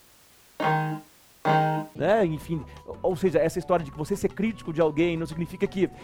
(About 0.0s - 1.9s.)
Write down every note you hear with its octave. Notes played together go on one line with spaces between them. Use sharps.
D#3 G#3 D#4
D#3 G#3 D#4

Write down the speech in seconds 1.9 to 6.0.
né? Enfim, ou seja, essa história de que você ser crítico de alguém não significa que